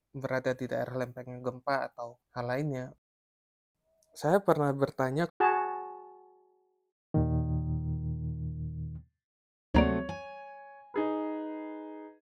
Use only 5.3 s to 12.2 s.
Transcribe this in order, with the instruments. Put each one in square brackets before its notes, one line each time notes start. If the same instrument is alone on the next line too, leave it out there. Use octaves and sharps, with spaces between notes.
[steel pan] F#4 G#4 A5
[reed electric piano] D#2 A#2 D#3
[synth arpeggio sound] D2 A#3 D5 [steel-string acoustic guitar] C3 F#3 A3 [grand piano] C#5 F7
[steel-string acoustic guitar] G#5
[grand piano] D#4 G#4 B4